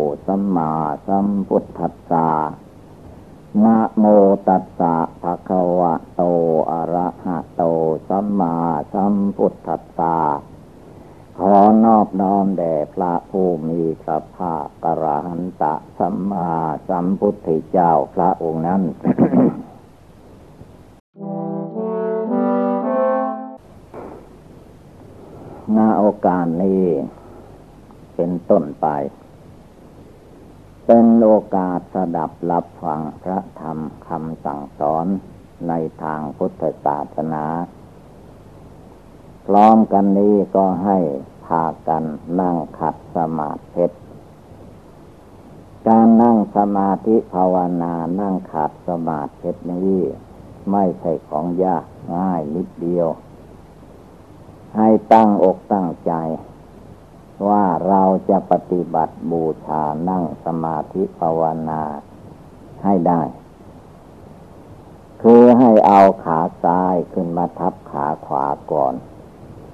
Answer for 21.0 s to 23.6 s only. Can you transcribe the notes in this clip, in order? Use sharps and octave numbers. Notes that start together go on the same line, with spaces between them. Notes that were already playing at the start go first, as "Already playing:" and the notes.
E3 G3
F#3 A3
G3 B3
A3 C4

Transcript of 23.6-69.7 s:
ณโอกาสนี้เป็นต้นไปเป็นโอกาสสดับรับฟังพระธรรมคำสั่งสอนในทางพุทธศาสนาพร้อมกันนี้ก็ให้พากันนั่งขัดสมาธิการนั่งสมาธิภาวนานั่งขัดสมาธินี้ไม่ใช่ของยากง่ายนิดเดียวให้ตั้งอกตั้งใจว่าเราจะปฏิบัติบูชานั่งสมาธิภาวนาให้ได้คือให้เอาขาซ้ายขึ้นมาทับขาขวาก่อน